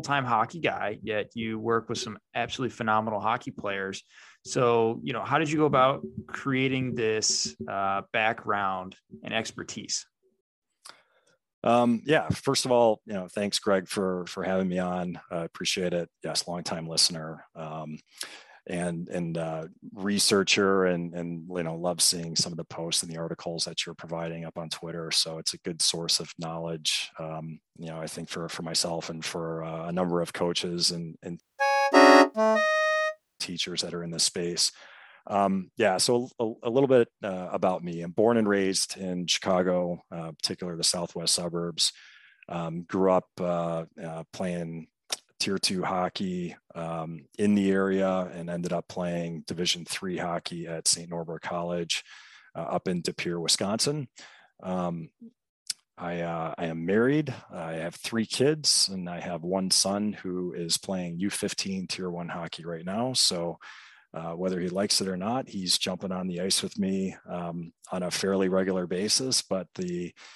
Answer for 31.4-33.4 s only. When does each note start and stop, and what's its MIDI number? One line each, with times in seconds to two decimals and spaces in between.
31.60 31.86 73
31.60 31.86 80
31.94 32.21 61
31.94 32.21 62
31.94 32.21 66
31.94 32.21 68
31.94 32.21 76
31.94 32.21 82
32.37 32.54 57
32.55 33.08 75